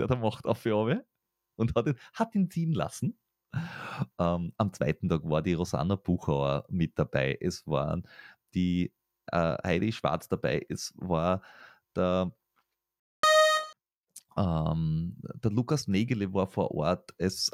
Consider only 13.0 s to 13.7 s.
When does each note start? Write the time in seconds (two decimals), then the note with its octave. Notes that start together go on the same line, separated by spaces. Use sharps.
13.23 D#5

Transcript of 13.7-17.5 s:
ähm, der Lukas Negele war vor Ort. Es,